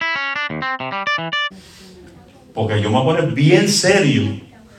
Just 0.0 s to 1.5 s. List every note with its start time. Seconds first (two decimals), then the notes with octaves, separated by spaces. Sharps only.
0.01 E4
0.16 C#4
0.36 D4
0.50 D#2
0.62 C4
0.80 C3
0.92 G3
1.07 D5
1.18 E3
1.33 D5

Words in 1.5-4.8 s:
Porque yo me voy a poner bien serio